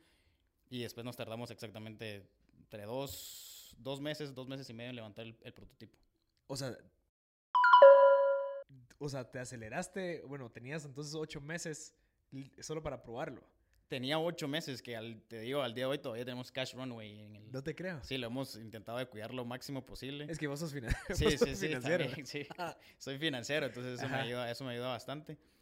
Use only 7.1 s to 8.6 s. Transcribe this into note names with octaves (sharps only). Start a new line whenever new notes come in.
B5
F6
B5
C#5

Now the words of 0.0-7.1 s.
y después nos tardamos exactamente entre dos, dos meses, dos meses y medio en levantar el, el prototipo. O sea,